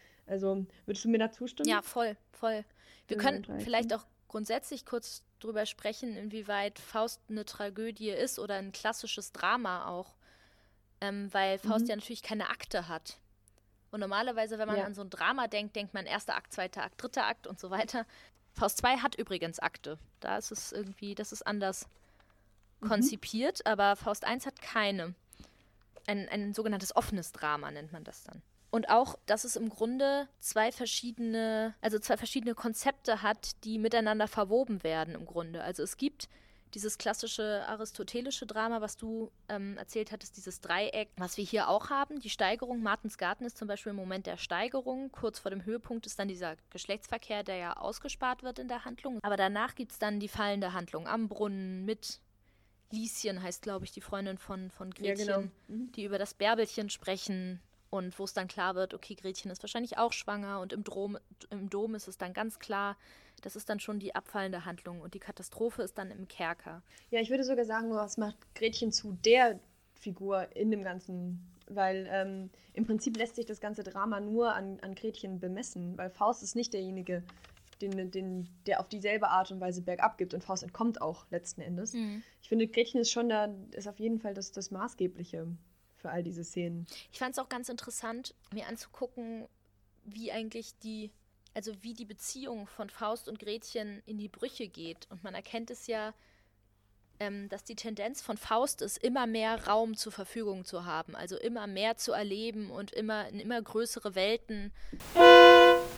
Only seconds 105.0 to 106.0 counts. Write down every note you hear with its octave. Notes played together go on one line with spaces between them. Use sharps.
F4 B4